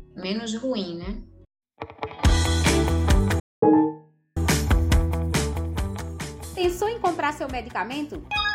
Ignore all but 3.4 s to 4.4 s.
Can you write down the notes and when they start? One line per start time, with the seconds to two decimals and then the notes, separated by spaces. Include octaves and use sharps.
3.62 D#3 G#5
3.73 A5